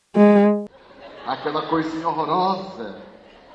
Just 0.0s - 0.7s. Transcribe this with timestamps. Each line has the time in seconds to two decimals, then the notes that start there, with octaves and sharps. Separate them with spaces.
0.16 G#3